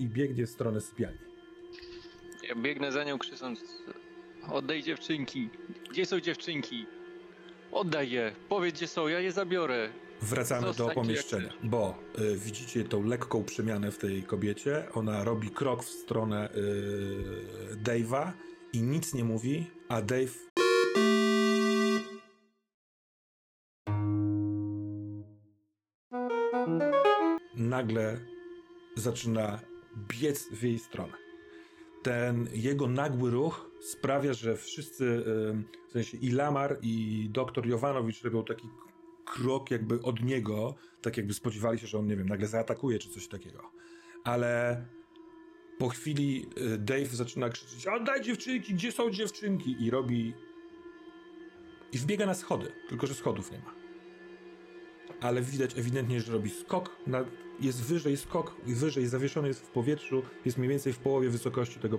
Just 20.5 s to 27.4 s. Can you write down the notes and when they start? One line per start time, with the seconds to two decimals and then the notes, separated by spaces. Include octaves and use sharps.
20.57 F4 F#4 A#4
20.95 A3 G4
23.87 G#2
26.12 B3
26.29 A#4
26.53 B3
26.66 E3
26.80 D4
26.92 C#5
27.04 G#4
27.21 E4